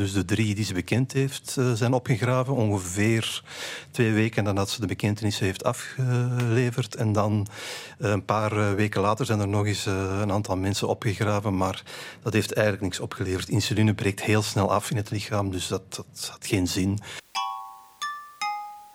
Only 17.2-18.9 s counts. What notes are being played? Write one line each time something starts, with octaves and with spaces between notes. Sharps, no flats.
G5 A5 B5 C#6
D6 A6
G#5 D#6 C7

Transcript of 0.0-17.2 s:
Dus de drie die ze bekend heeft, zijn opgegraven. Ongeveer twee weken nadat ze de bekentenis heeft afgeleverd. En dan een paar weken later zijn er nog eens een aantal mensen opgegraven. Maar dat heeft eigenlijk niks opgeleverd. Insuline breekt heel snel af in het lichaam, dus dat, dat had geen zin.